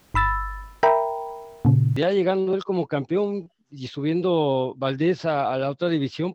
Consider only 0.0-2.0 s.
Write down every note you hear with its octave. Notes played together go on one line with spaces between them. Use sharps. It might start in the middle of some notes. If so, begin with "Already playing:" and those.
G1 B5 E6 A6
A#4 E5 G5 A#5 B5
A#2 C#3